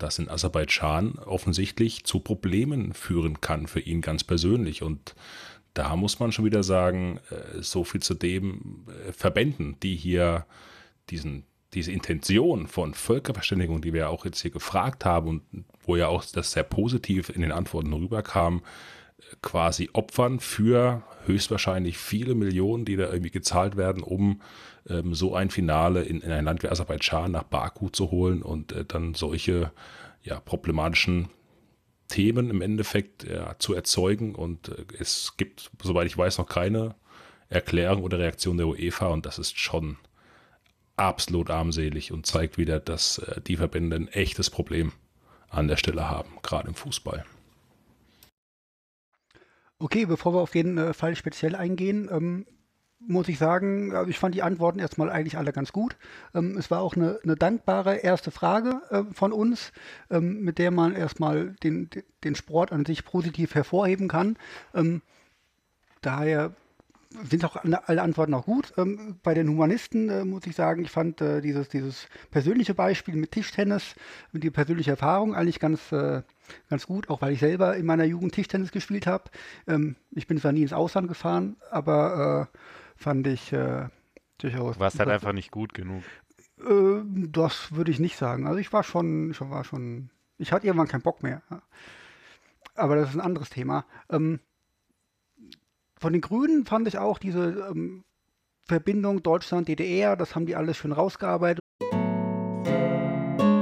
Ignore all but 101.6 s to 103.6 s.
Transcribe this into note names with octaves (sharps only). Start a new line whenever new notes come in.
B4
A2 F#3 B3 C#5
D2 C#3 F3
G#3 D4 C#5